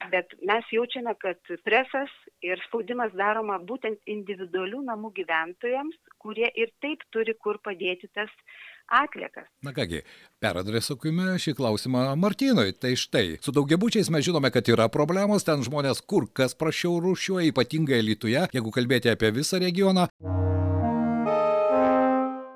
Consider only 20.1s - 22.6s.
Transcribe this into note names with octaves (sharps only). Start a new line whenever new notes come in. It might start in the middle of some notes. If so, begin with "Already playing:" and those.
F#2 D#3
A#3
G#4 A4 D#5
C4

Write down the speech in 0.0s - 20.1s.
Bet mes jaučiame, kad presas ir spaudimas daroma būtent individualių namų gyventojams, kurie ir taip turi kur padėti tas atliekas. Na kągi, peradresuokime šį klausimą Martynui. Tai štai, su daugiabučiais mes žinome, kad yra problemos, ten žmonės kur kas prašiau rūšiuoja, ypatingai Lietuvoje, jeigu kalbėti apie visą regioną.